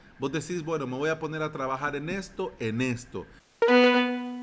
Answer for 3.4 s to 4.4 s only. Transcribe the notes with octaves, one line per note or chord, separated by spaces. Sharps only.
A#4
B3 B4
B4